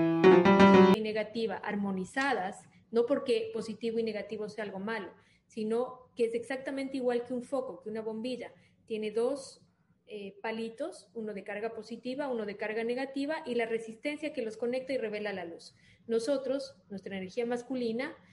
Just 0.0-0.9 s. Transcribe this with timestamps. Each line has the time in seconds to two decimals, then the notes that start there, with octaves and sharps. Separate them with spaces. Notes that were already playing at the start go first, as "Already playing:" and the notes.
Already playing: E3
0.24 F#3
0.31 F3
0.45 G3
0.59 G3
0.74 F#3